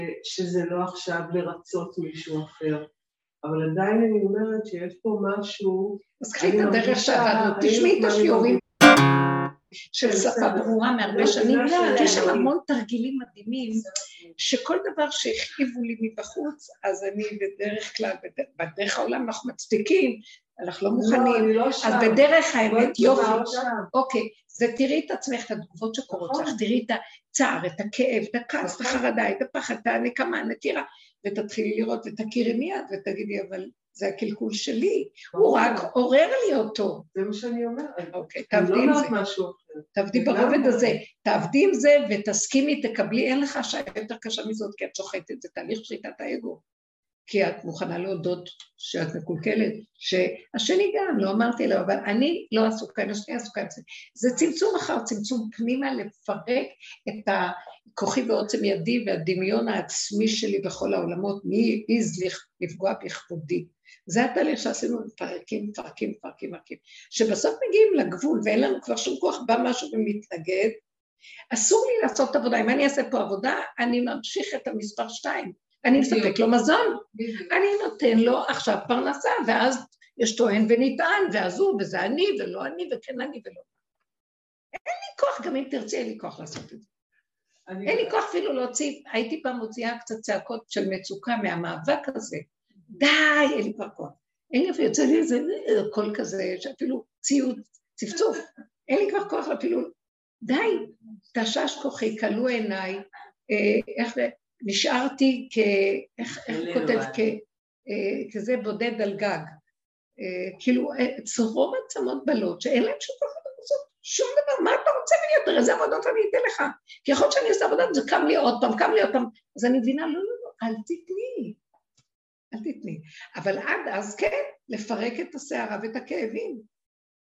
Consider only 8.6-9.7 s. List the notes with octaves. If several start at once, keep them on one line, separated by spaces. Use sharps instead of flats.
G3 A#3 D4 C5 F5 F#5
C#3 F3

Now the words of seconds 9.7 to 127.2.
של שפה. ברורה מהרבה שנים, יש שם המון תרגילים מדהימים, שכל דבר שהכאיבו לי מבחוץ, אז אני בדרך כלל, בד- בדרך העולם אנחנו מצדיקים, אנחנו לא לא, מוכנים, לא אז. בדרך האמת יופי. אוקיי, זה תראי את עצמך, את התגובות שקורות נכון. לך, תראי את הצער, את הכאב, את הכעס, את החרדה, את הפחד, את הנקמה, הנטירה, ותתחילי לראות ותכירי מיד ותגידי, אבל זה הקלקול שלי, הוא רק עורר לי אותו. זה מה שאני אומרת. אוקיי, אני תעבדי לא עם זה. תעבדי. ברובד הזה, תעבדי עם זה ותסכימי, תקבלי, אין לך שעה יותר קשה מזאת, כי את שוחטת, זה תהליך שליטת האגו. כי את מוכנה להודות שאת מקולקלת, שהשני גם, לא אמרתי לו, אבל אני לא עסוקה, אני השני עסוקה עם זה. זה צמצום אחר צמצום פנימה לפרק את הכוחי ועוצם ידי והדמיון העצמי שלי בכל העולמות, מי העז לפגוע בכבודי. זה התהליך שעשינו, מפרקים, מפרקים, מפרקים, מפרקים. שבסוף מגיעים לגבול ואין לנו כבר שום כוח, בא משהו ומתנגד, אסור לי לעשות עבודה. אם אני אעשה פה עבודה, אני ממשיך את המספר שתיים. אני. מספק לו מזון. אני נותן לו עכשיו פרנסה, ואז יש טוען ונטען, ואז הוא, וזה אני, ולא אני, וכן אני, ולא. אין לי כוח, גם אם תרצי, אין לי כוח לעשות את זה. אני- אין לי כוח אפילו להוציא, הייתי פעם מוציאה קצת צעקות של מצוקה מהמאבק הזה. די, אין לי כבר כוח. אין לי אפילו, יוצא לי איזה אה, קול כזה, שאפילו ציוץ, צפצוף. אין לי כבר כוח אפילו, די, תשש כוחי, כלו עיניי, אה, איך זה, נשארתי כ... איך איך כותב? כ... אה, כזה בודד על גג. אה, כאילו, אה, צרור עצמות בלות, שאין להם שום כוח לעשות שום דבר, מה אתה רוצה ממני יותר? איזה עבודות אני אתן לך? כי יכול להיות שאני עושה עבודה, זה קם לי עוד פעם, קם לי עוד פעם. אז אני מבינה, לא, לא, לא, אל תתני. אל תתני. אבל עד אז כן, לפרק את הסערה ואת הכאבים.